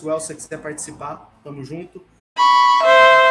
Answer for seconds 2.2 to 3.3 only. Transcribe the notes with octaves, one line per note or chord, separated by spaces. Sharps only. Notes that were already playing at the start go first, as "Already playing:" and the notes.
B5 C#6
C5 E5